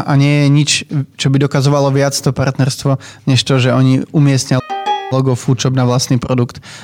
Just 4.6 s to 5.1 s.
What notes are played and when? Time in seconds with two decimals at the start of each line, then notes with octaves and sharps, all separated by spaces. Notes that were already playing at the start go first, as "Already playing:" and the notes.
Already playing: D#5
4.70 G4
4.86 G4 G#5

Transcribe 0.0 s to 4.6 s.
a nie je nič, čo by dokazovalo viac to partnerstvo, než to, že oni umiestnia